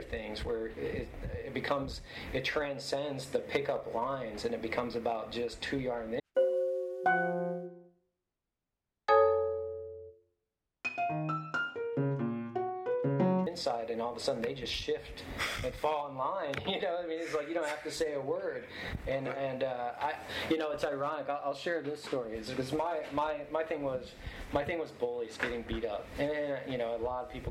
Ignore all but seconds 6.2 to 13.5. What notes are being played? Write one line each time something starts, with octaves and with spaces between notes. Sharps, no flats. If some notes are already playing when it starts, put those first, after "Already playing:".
F#4 C5
F3 F#5
F2 A4 C#5 G#5 D#6 G#6
D#7
F5
D#3
E6
F6
A#4
C#3
A#2
F#4
B4
C#3
F#3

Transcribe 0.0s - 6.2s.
things where it, it becomes it transcends the pickup lines and it becomes about just who you are on the